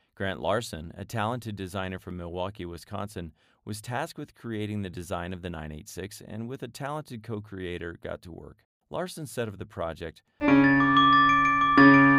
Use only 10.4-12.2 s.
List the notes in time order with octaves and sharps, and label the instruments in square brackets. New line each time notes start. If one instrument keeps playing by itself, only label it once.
[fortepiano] D4
[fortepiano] C#3 C#4 [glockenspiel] D7
[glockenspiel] A6
D6
D6
A6
D7
D7
D6
[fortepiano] C#3 C#4 [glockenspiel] A6
[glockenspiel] D7